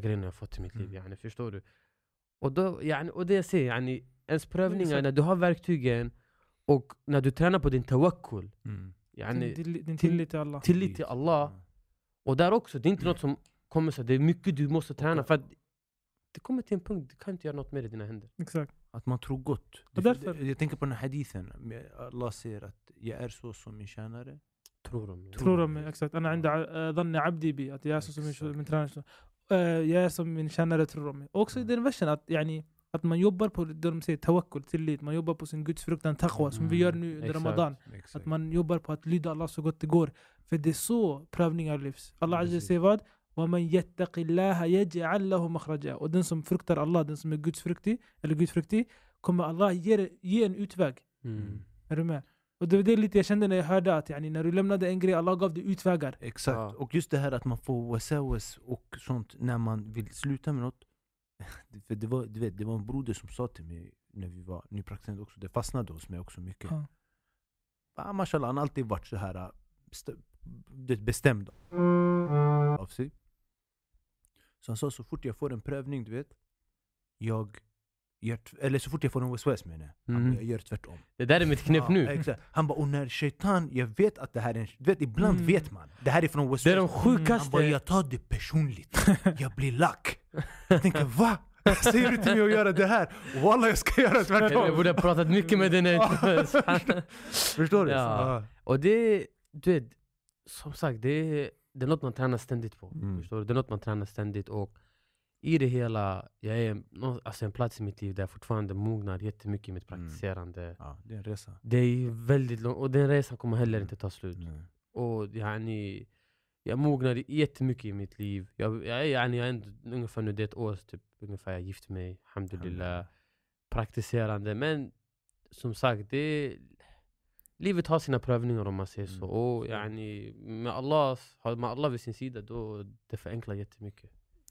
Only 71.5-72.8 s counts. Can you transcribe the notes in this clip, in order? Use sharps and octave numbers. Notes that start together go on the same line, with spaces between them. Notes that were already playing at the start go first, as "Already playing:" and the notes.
F3
D3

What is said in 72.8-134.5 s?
av sig. Så han sa så fort jag får en prövning, du vet, jag gör, eller så fort jag får en waswas menar jag, Mm. jag gör tvärtom. Det där är mitt knep Ja, nu. Exakt. Han bara, och när shaitan, jag vet att det här är en, du vet ibland Mm. vet man, det här är från waswas. Det är de Han bara, sjukaste... jag tar det personligt. Jag blir lack. Jag tänker va? Säger du till mig att göra det här? Wallah jag ska göra Jag tvärtom. borde ha pratat mycket med dig när jag Förstår du? Ja. Och det, du vet, som sagt, det det är något man tränar ständigt på. Mm. Förstår du? Det är något man tränar ständigt och i det hela, jag är alltså en plats i mitt liv där jag fortfarande mognar jättemycket i mitt Mm. praktiserande. Ja, det är en resa. Det är väldigt långt, och den resan kommer heller inte ta slut. Nej. Och yani, jag mognar jättemycket i mitt liv. Jag, jag, yani, jag är ändå, ungefär nu, det är ett år typ, ungefär jag gift mig, alhamdulillah. Praktiserande, men som sagt, det livet har sina prövningar om man säger så. Mm. Och Så. yani, med, Allah, man Allah vid sin sida, då det förenklar jättemycket.